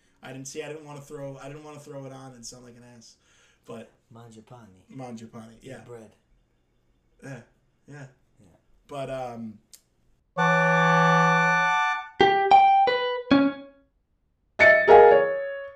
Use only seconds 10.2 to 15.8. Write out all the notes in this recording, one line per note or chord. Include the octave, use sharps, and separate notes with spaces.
E3 C#5 F#5 A5 D6
G4
G5
B4
C#4
D#5 E5 A6 C#7
G#4 A#4 D#5 F5 G#5
C#5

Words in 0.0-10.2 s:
I didn't see. I didn't want to throw. I didn't want to throw it on and sound like an ass, but Mangiapane. Mangiapane, Yeah, Bread. yeah, yeah. Yeah. But um,